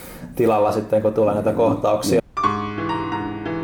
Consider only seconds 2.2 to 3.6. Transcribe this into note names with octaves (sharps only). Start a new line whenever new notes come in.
D6
G#2 C#6
E3
A#5
G#2 A#5
E3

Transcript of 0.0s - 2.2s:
tilalla sitten, kun tulee näitä kohtauksia.